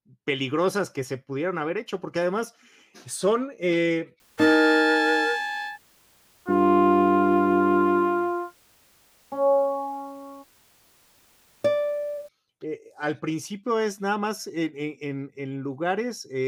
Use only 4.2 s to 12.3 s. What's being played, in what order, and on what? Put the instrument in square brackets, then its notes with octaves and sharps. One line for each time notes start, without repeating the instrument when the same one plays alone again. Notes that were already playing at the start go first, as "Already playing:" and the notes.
[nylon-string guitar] D#4 [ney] A#4 [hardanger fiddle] G#5 A5
[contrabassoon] G2 [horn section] F4
[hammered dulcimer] C#4
[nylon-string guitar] D5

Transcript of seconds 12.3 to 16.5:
al principio es nada más en, lugares